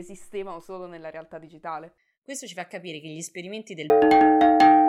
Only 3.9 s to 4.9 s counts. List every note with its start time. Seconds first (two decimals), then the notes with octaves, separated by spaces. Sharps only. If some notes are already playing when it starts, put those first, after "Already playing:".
Already playing: D#4 A4 D5 F5 G5
4.02 D#4
4.11 G5
4.21 D#4
4.41 D#4 F5
4.60 D#4 G5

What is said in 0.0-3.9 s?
esistevano solo nella realtà digitale. Questo ci fa capire che gli esperimenti del